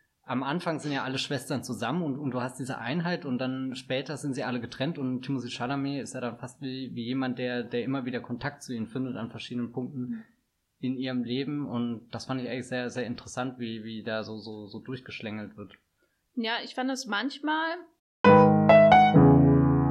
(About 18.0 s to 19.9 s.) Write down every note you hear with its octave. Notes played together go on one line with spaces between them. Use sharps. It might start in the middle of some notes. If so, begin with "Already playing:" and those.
G#2 D#3 B4
E5
F#5
E2 C#3 E3